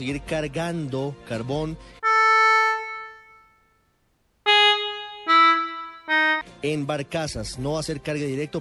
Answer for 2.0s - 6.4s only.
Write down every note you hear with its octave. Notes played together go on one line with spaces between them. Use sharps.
A4
G#4
E4
D#4